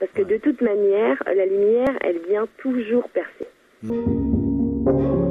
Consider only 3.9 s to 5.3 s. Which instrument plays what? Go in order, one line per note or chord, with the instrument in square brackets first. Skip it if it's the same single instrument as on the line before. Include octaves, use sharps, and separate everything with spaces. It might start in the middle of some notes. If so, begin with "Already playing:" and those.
Already playing: [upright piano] A#3 A#4
C#2
C#2
A#3
C#3 C5
C#5
F3